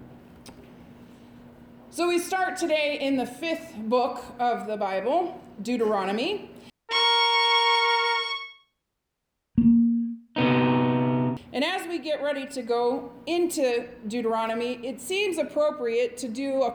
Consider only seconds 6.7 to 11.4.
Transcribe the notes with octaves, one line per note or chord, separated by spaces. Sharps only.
A#4 C#6
A#3
C3 B3 D#4